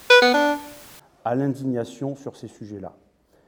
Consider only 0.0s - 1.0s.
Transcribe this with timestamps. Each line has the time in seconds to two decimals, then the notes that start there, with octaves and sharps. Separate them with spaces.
0.10 B4
0.22 B3
0.34 D4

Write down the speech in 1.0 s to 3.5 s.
à l'indignation sur ces sujets-là.